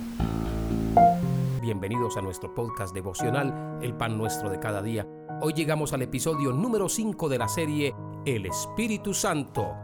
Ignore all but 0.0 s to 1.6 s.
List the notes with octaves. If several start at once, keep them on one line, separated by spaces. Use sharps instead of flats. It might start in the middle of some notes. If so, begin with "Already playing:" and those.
Already playing: A#3
A1
A1
A1
F3 F5
C3